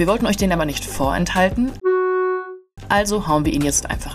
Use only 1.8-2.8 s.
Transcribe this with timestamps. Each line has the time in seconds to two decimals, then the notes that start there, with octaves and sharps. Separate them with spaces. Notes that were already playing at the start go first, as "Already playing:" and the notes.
1.84 F#4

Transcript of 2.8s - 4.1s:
also hauen wir ihn jetzt einfach